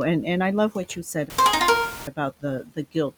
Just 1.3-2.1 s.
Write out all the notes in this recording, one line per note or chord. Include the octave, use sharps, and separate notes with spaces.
C5
G#4
D#4
F4
A#4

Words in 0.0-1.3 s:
And and I love what you said